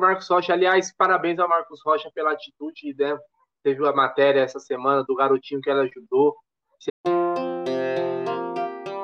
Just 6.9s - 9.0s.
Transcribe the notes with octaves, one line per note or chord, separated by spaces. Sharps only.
F3 F4
C4
C3
F3
A#3 F4
G4 F5
G3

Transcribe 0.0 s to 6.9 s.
Marcos Rocha. Aliás, parabéns ao Marcos Rocha pela atitude, né? Teve a matéria essa semana do garotinho que ela ajudou. Esse